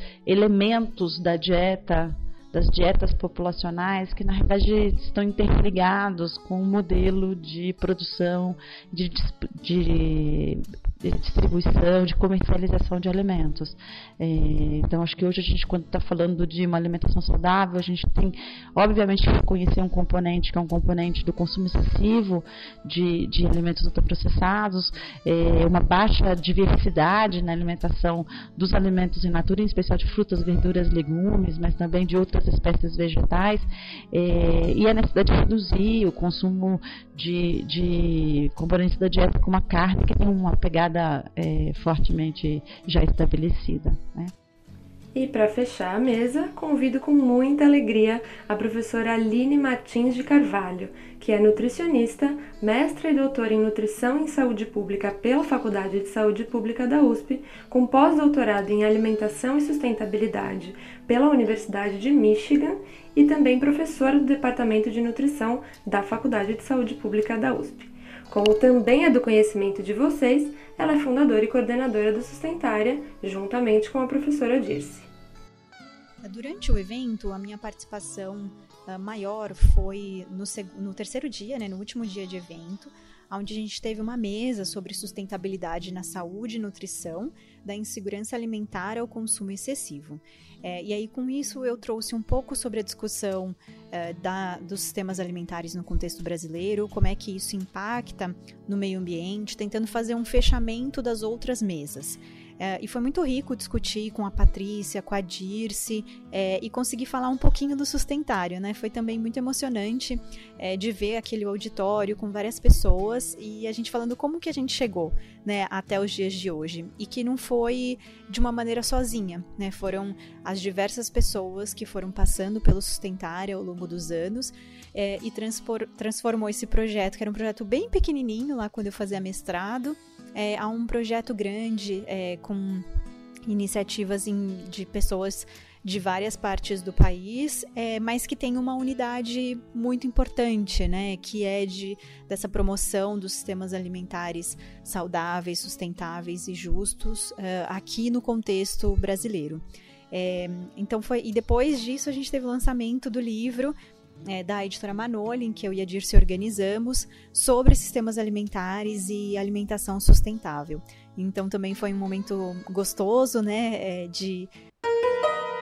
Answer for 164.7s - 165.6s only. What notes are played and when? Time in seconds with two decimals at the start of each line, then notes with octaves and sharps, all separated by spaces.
164.84 A#4
165.03 B4
165.23 D#5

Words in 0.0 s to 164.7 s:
elementos da dieta das dietas populacionais que na verdade estão interligados com o modelo de produção de, de distribuição, de comercialização de alimentos. É, então, acho que hoje a gente, quando está falando de uma alimentação saudável, a gente tem, obviamente, que reconhecer um componente que é um componente do consumo excessivo de, de alimentos ultraprocessados, é, uma baixa diversidade na alimentação dos alimentos in natura, em especial de frutas, verduras, legumes, mas também de outras espécies vegetais, é, e a necessidade de reduzir o consumo de, de componentes da dieta como a carne, que tem uma pegada é, fortemente já estabelecida. Né? E para fechar a mesa, convido com muita alegria a professora Aline Martins de Carvalho, que é nutricionista, mestra e doutora em Nutrição e Saúde Pública pela Faculdade de Saúde Pública da USP, com pós-doutorado em Alimentação e Sustentabilidade pela Universidade de Michigan e também professora do Departamento de Nutrição da Faculdade de Saúde Pública da USP. Como também é do conhecimento de vocês, ela é fundadora e coordenadora do Sustentária, juntamente com a professora Dirce. Durante o evento, a minha participação uh, maior foi no, no terceiro dia, né, no último dia de evento, onde a gente teve uma mesa sobre sustentabilidade na saúde e nutrição, da insegurança alimentar ao consumo excessivo. É, e aí, com isso, eu trouxe um pouco sobre a discussão é, da, dos sistemas alimentares no contexto brasileiro, como é que isso impacta no meio ambiente, tentando fazer um fechamento das outras mesas. É, e foi muito rico discutir com a Patrícia, com a Dirce é, e conseguir falar um pouquinho do sustentário, né? Foi também muito emocionante é, de ver aquele auditório com várias pessoas e a gente falando como que a gente chegou, né, até os dias de hoje e que não foi de uma maneira sozinha, né? Foram as diversas pessoas que foram passando pelo sustentário ao longo dos anos é, e transformou esse projeto, que era um projeto bem pequenininho lá quando eu fazia mestrado é, a um projeto grande é, com iniciativas em, de pessoas de várias partes do país, é, mas que tem uma unidade muito importante, né, que é de dessa promoção dos sistemas alimentares saudáveis, sustentáveis e justos uh, aqui no contexto brasileiro. É, então foi e depois disso a gente teve o lançamento do livro é, da editora Manolin, que eu e a Dirce organizamos, sobre sistemas alimentares e alimentação sustentável. Então também foi um momento gostoso, né, é, de,